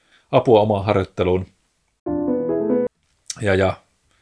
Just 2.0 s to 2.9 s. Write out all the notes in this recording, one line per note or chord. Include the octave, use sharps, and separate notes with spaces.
F2 D4 F4
B3
E3
E4 G#4
A3
B3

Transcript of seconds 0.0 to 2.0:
apua omaan harjoitteluun